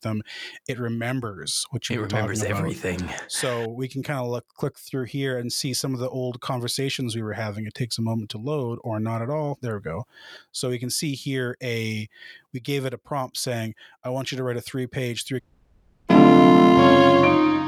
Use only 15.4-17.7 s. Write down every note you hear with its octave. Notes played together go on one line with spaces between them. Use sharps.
F1 D3 F#3 G3 A3 F4
F#2 C#3 G#3 C#4 C#5
D#4 D7